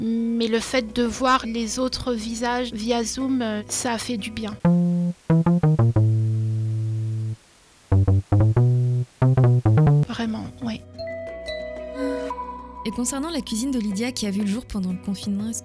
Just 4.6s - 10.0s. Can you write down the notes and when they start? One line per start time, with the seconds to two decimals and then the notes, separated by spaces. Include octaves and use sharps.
4.65 F3
5.30 E3
5.46 F3
5.63 D#3
5.79 A#2
5.96 A2
7.92 G2
8.08 G2
8.32 G#2
8.40 A2
8.57 B2
9.22 C3
9.37 C3
9.44 B2
9.65 A2
9.77 D#3
9.87 D3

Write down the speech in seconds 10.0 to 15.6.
vraiment, oui. Et concernant la cuisine de Lydia qui a vu le jour pendant le confinement, est-ce